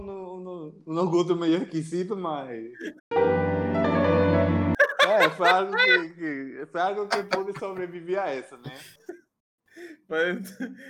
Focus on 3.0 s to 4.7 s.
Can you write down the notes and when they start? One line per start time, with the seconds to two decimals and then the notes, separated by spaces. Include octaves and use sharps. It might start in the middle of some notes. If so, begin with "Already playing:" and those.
3.11 A#4
3.16 F#2 E3 A#3 D4 G4 B4
3.74 E5
3.84 D5
3.95 C#5
4.04 B4 D5
4.33 C#5 E5